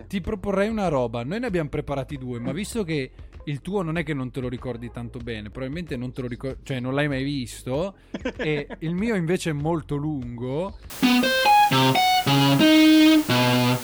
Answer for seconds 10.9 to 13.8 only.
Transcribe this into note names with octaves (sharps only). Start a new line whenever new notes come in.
B3
C5
G#5
C3
F#5
C#3
D#4
B2